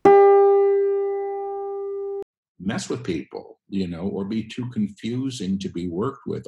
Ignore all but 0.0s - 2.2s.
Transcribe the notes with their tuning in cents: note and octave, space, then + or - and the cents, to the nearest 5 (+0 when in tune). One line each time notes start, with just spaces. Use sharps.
G4 +25